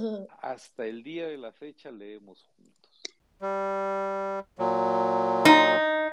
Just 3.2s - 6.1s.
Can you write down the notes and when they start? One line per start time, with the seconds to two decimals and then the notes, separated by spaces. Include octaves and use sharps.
3.42 G3
4.59 A#2 F#3
5.45 D#4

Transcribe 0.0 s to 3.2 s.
Hasta el día de la fecha leemos juntos.